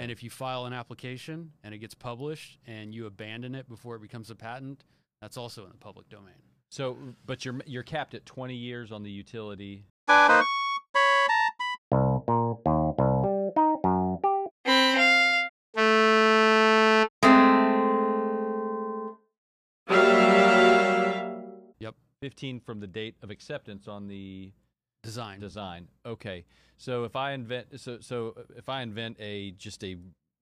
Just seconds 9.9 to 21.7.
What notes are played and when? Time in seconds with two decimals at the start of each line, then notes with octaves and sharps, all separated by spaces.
10.09 D4 B4 G#5 D6
10.28 A#3 D#4 B4 C5
10.41 C#6
10.95 C#5 B5
11.29 A5 A#5
11.60 B5
11.92 C2
12.28 A#2
12.66 D#2
12.98 C2
13.24 G3
13.56 D#4
13.84 F#2
14.24 G4
14.66 C4 B5
14.98 F5
15.76 A3
17.23 G#3 A3 C4
19.89 F#3 G3 A#3 E5 F5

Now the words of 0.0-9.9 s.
And if you file an application and it gets published and you abandon it before it becomes a patent, that's also in the public domain. So, but you're you're capped at 20 years on the utility.